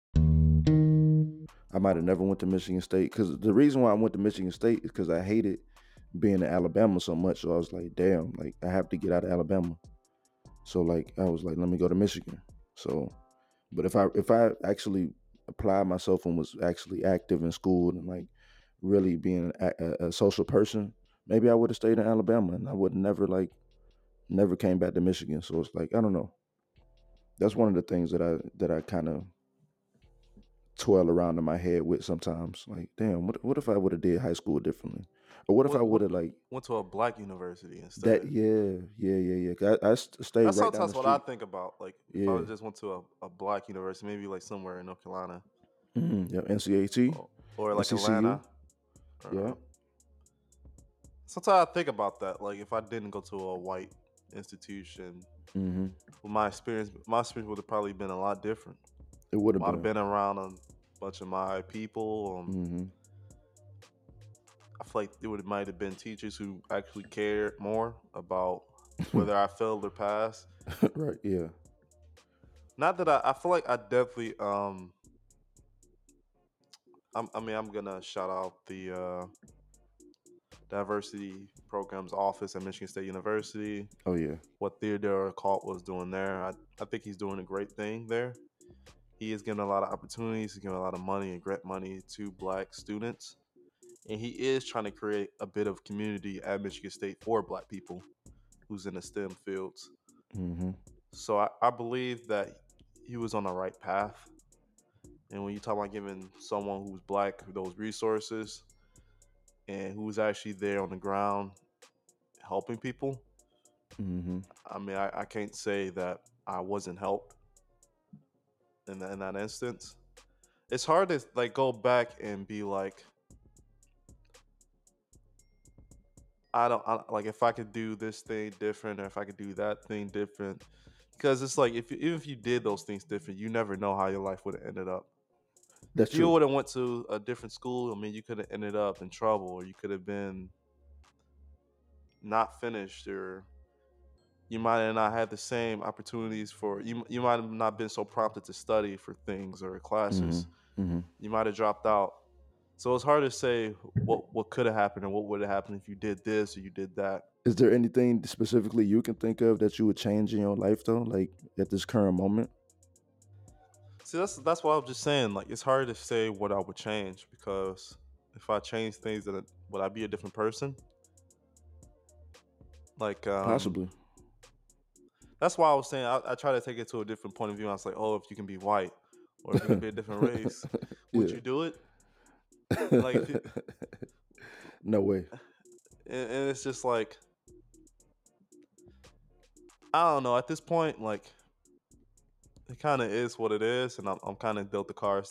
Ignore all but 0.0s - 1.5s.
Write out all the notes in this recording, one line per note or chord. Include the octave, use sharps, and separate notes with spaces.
D#2
D#3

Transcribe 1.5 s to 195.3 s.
I might have never went to Michigan State because the reason why I went to Michigan State is because I hated being in Alabama so much. So I was like, damn, like I have to get out of Alabama. So like I was like, let me go to Michigan. So, but if I if I actually applied myself and was actually active in school and like really being a, a social person, maybe I would have stayed in Alabama and I would never like never came back to Michigan. So it's like I don't know. That's one of the things that I that I kind of twirl around in my head with sometimes. Like, damn, what what if I would have did high school differently, or what if I would have like Went to a black university instead. that? Yeah, yeah, yeah, yeah. I, I stayed That's right the what I think about. Like if I just went to a, a black university, maybe like somewhere in North Carolina Mhm, yeah, NCAT. or, or like SCCU? Atlanta. or- Yeah. Sometimes I think about that. Like if I didn't go to a white institution, hmm well, my experience, my experience would have probably been a lot different. It would I'd have have been. around a bunch of my people. Um, hmm I feel like it would might have been teachers who actually cared more about whether I failed or passed. right. Yeah. Not that I, I feel like I definitely um I'm, I mean I'm gonna shout out the uh, diversity programs office at Michigan State University. Oh yeah. What Theodore Kalt was doing there, I, I think he's doing a great thing there. He is giving a lot of opportunities, he's giving a lot of money and grant money to black students. And he is trying to create a bit of community at Michigan State for black people who's in the STEM fields. Mm-hmm. So I, I believe that he was on the right path. And when you talk about giving someone who's black those resources and who was actually there on the ground helping people, Mm-hmm. I mean, I, I can't say that I wasn't helped in that, in that instance. It's hard to like go back and be like, I don't I, like if I could do this thing different or if I could do that thing different, because it's like if even if you did those things different, you never know how your life would have ended up. That's If you would have went to a different school, I mean, you could have ended up in trouble, or you could have been not finished, or you might have not had the same opportunities for you. You might have not been so prompted to study for things or classes. Mm-hmm. You might have dropped out. So it's hard to say what what could have happened or what would have happened if you did this or you did that. Is there anything specifically you can think of that you would change in your life though, like at this current moment? See, that's that's what I was just saying. Like, it's hard to say what I would change because if I change things, then it- would I be a different person? Like, um, Possibly. That's why I was saying I, I try to take it to a different point of view. I was like, oh, if you can be white or if you can be a different race, would Yeah. you do it? like, if you- no way. And, and it's just like, I don't know. At this point, like, it kind of is what it is, and I'm, I'm kind of dealt the cards